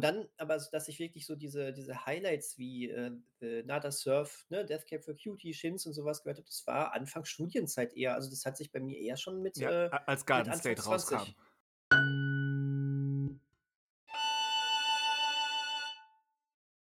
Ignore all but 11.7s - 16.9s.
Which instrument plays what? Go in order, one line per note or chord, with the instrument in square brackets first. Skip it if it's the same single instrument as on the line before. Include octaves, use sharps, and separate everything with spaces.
[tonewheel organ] C#3 [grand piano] F#6
[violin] A5 F#6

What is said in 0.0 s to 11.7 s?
dann aber, dass ich wirklich so diese diese Highlights wie, äh, Nada Surf, ne, Death Cab for Cutie, Shins und sowas gehört habe, das war Anfang Studienzeit eher. Also, das hat sich bei mir eher schon mit, Ja, äh als mit Garden Anfang State 20 rauskam.